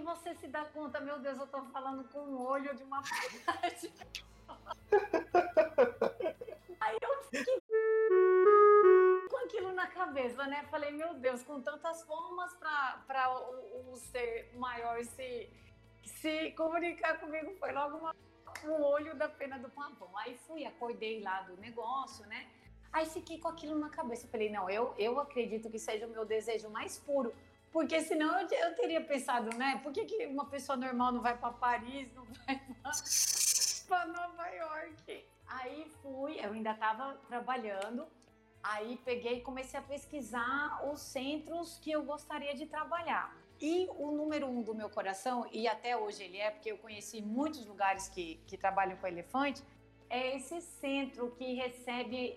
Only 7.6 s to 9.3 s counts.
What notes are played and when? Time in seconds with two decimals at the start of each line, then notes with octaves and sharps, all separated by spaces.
7.72 A4
8.10 F#4
8.45 G#4
8.83 F#4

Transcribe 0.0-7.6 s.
você se dá conta, meu Deus, eu tô falando com o olho de uma parte. Aí eu fiquei